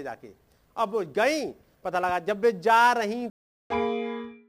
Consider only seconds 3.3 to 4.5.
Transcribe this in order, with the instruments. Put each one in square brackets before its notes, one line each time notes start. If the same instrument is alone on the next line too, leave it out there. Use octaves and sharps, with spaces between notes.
[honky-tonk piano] A#3 G#4 B5 D7